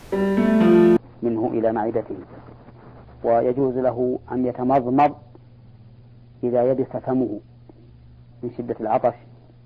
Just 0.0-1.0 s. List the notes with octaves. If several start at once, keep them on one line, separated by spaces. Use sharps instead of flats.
G3
A3
F3